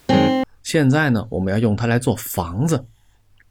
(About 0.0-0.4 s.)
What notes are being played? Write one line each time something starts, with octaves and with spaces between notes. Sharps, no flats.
F#2 D#3 G#3 C4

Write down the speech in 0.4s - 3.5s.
现在呢，我们要用它来做房子。